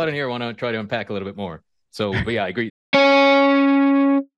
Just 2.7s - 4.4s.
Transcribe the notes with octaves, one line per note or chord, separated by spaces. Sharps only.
C#4 C#5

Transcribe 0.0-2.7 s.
a lot in here I want to try to unpack a little bit more. So, but yeah, I agree.